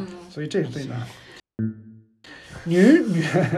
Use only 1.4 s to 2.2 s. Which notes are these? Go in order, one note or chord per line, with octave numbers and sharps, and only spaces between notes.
A2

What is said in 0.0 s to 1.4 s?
嗯所以这是最难。